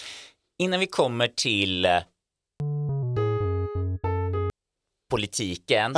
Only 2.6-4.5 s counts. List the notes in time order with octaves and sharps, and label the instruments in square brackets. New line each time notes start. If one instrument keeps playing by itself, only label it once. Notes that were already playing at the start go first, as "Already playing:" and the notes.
Already playing: [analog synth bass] D3
C#3
B2
[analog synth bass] A2 [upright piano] G#4
[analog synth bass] G#2
F#2
F#2
[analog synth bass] F#2 [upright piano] A4
[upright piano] G#4